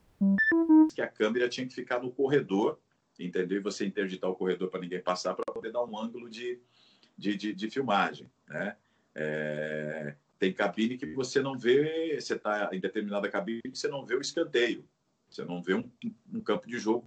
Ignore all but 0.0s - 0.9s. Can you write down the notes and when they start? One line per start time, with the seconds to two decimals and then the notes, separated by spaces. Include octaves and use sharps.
0.21 G3
0.38 A6
0.52 E4
0.69 D#4